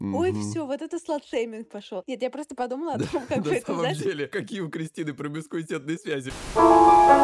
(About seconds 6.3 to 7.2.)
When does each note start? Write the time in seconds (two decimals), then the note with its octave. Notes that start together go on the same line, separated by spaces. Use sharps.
6.56 A3 A#3 E4 F4
6.70 G#5
6.88 D6
7.07 C#4 C#5 E5